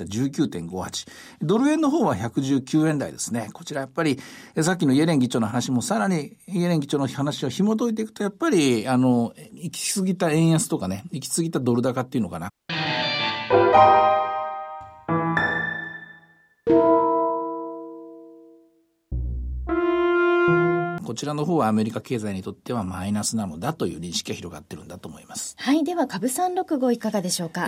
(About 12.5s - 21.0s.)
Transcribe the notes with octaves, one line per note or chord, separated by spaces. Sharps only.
D#3 E3
B2 D3
D5
A2
F4 G4 B4
D#5 G5 A#5 C6
E3
A6
E4 A#4
B1
E4 F4
E3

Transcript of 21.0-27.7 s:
こちらの方はアメリカ経済にとってはマイナスなのだという認識が広がってるんだと思います。はい。では、株三六五いかがでしょうか？